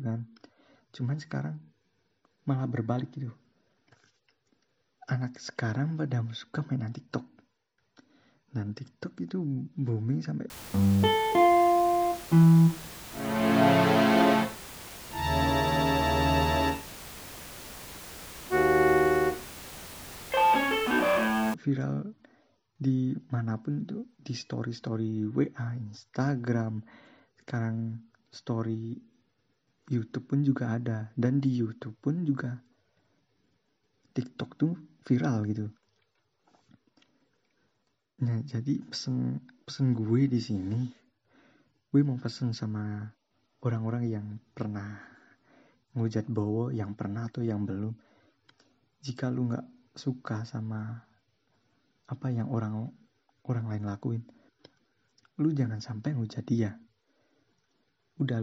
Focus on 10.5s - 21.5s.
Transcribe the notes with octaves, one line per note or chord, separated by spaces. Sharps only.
G2
A4
F4
E3
A2 C#3 F3 A3
D#2 C#3 E4 A5 A#5
D#2 F#4
C5 A5
C#4
A4
B3 D#4
F#2 D5
A2